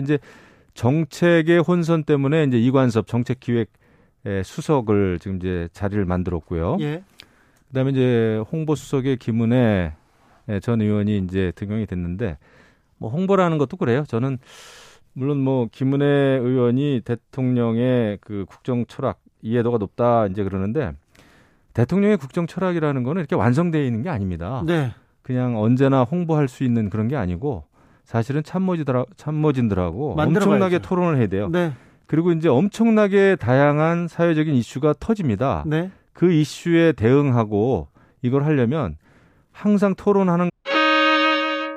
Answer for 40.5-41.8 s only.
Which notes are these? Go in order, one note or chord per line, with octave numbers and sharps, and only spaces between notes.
D#4 C#5